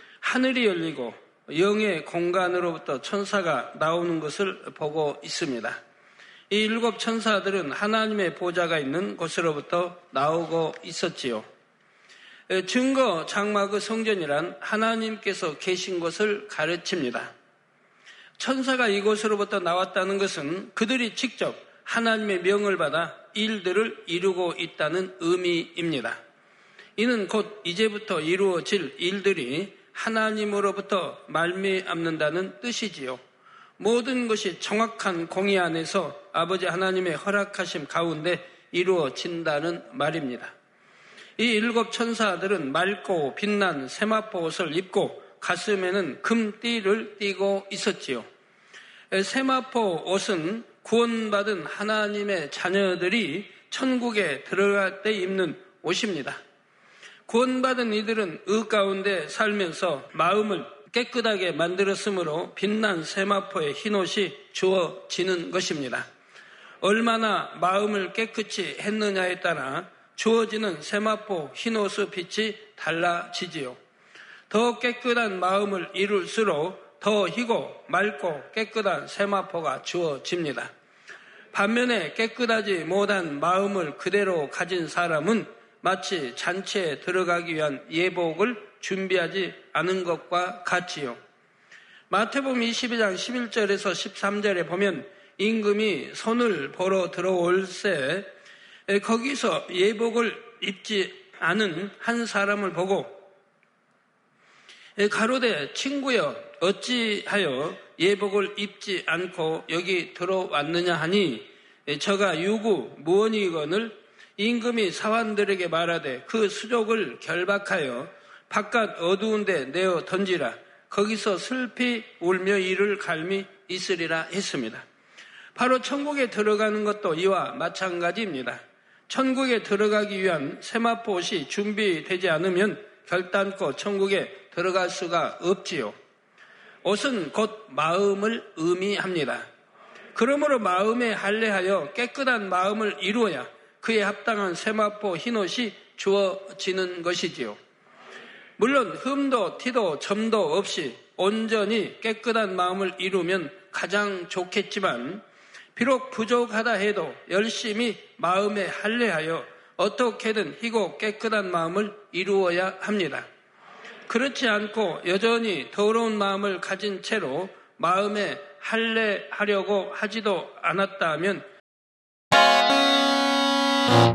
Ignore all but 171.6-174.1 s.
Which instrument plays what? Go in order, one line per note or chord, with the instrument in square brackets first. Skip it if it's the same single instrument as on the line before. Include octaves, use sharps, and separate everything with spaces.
[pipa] G#3 F4 [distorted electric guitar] B3 [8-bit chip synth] C#5
[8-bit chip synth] C#4
[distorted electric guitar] F2 [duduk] A#2 [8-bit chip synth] B3 C#4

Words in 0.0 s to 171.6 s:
하늘이 열리고 영의 공간으로부터 천사가 나오는 것을 보고 있습니다. 이 일곱 천사들은 하나님의 보좌가 있는 곳으로부터 나오고 있었지요. 증거 장막의 성전이란 하나님께서 계신 것을 가르칩니다. 천사가 이곳으로부터 나왔다는 것은 그들이 직접 하나님의 명을 받아 일들을 이루고 있다는 의미입니다. 이는 곧 이제부터 이루어질 일들이 하나님으로부터 말미암는다는 뜻이지요. 모든 것이 정확한 공의 안에서 아버지 하나님의 허락하심 가운데 이루어진다는 말입니다. 이 일곱 천사들은 맑고 빛난 세마포 옷을 입고 가슴에는 금띠를 띠고 있었지요. 세마포 옷은 구원받은 하나님의 자녀들이 천국에 들어갈 때 입는 옷입니다. 구원받은 이들은 의 가운데 살면서 마음을 깨끗하게 만들었으므로 빛난 세마포의 흰옷이 주어지는 것입니다. 얼마나 마음을 깨끗이 했느냐에 따라 주어지는 세마포 흰옷의 빛이 달라지지요. 더 깨끗한 마음을 이룰수록 더 희고 맑고 깨끗한 세마포가 주어집니다. 반면에 깨끗하지 못한 마음을 그대로 가진 사람은 마치 잔치에 들어가기 위한 예복을 준비하지 않은 것과 같지요. 마태복음 22장 11절에서 13절에 보면 임금이 손을 보러 들어올 새 거기서 예복을 입지 않은 한 사람을 보고 가로대 친구여 어찌하여 예복을 입지 않고 여기 들어왔느냐 하니 저가 유구 무언이건을 임금이 사환들에게 말하되 그 수족을 결박하여 바깥 어두운데 내어 던지라 거기서 슬피 울며 이를 갈미 있으리라 했습니다. 바로 천국에 들어가는 것도 이와 마찬가지입니다. 천국에 들어가기 위한 세마포 옷이 준비되지 않으면 결단코 천국에 들어갈 수가 없지요. 옷은 곧 마음을 의미합니다. 그러므로 마음에 할례하여 깨끗한 마음을 이루어야 그에 합당한 세마포 흰옷이 주어지는 것이지요. 물론 흠도 티도 점도 없이 온전히 깨끗한 마음을 이루면 가장 좋겠지만 비록 부족하다 해도 열심히 마음에 할례하여 어떻게든 희고 깨끗한 마음을 이루어야 합니다. 그렇지 않고 여전히 더러운 마음을 가진 채로 마음에 할례하려고 하지도 않았다면